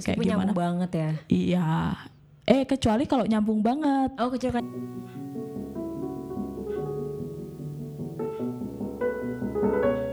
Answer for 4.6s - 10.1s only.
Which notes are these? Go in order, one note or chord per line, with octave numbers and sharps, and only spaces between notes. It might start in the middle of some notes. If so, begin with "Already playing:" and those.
Already playing: B2 F#3 F#4
B2
F#3
C#3
A3
C#2
F#3 E4
C#3
F#4
A3
F#4
C#2
F#3 A4
G#4
D3 F#4
G#4
A3
E2
F#3
D3
A3
E2
A3 A4
B2
C#2
C#2
A3 B4
B2
C#2
G#4
C#2 A4
B4
B2 C#5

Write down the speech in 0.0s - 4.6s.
kayak Meskipun gimana banget ya. iya eh kecuali kalau nyambung banget Oh kan